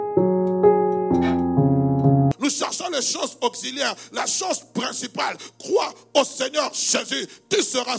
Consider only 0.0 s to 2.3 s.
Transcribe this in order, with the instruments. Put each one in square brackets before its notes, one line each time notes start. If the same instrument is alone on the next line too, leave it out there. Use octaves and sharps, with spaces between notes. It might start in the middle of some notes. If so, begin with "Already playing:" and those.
Already playing: [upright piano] G#4
F#3
G#4
F2
C#3
C#3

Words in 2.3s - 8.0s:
Nous cherchons les choses auxiliaires. La chose principale, crois au Seigneur Jésus. Tu seras